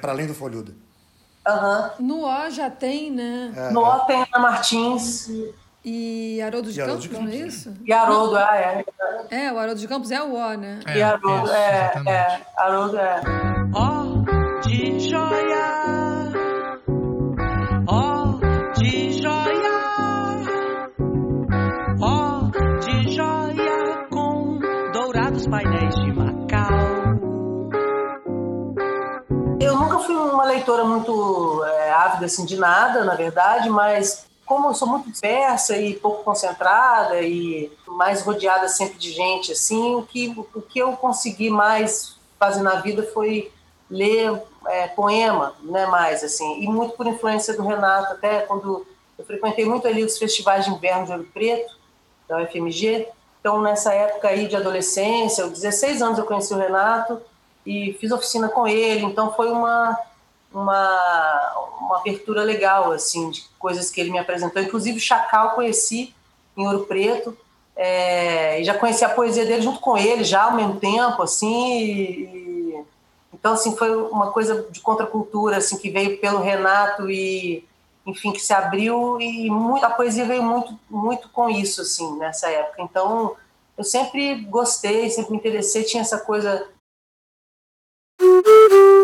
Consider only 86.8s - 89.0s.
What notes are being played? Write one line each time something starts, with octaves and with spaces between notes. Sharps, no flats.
F#4
A4
G4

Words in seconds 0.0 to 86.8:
Para além do Folhuda. Aham. No O já tem, né? É, No O tem Ana Martins E Haroldo de E Haroldo Campos, de não é Campos, isso? e Haroldo, ah, é. É, o Haroldo de Campos é o O, né? É, E Haroldo, isso, é, é. Haroldo, é. Ó de joia, ó de joia, ó de joia com dourados painéis de Macau. Eu nunca fui uma leitora muito é, ávida assim, de nada, na verdade, mas como eu sou muito dispersa e pouco concentrada e mais rodeada sempre de gente, assim, o que, o que eu consegui mais fazer na vida foi ler é, poema, né, mais assim, e muito por influência do Renato, até quando eu frequentei muito ali os festivais de inverno de Ouro Preto, da UFMG, então nessa época aí de adolescência, aos 16 anos eu conheci o Renato, e fiz oficina com ele, então foi uma, uma, uma abertura legal, assim, de coisas que ele me apresentou. Inclusive, Chacal conheci em Ouro Preto, é, e já conheci a poesia dele junto com ele, já ao mesmo tempo, assim, e- então, assim, foi uma coisa de contracultura, assim, que veio pelo Renato e, enfim, que se abriu e muito, a poesia veio muito, muito com isso, assim, nessa época. Então, eu sempre gostei, sempre me interessei, tinha essa coisa...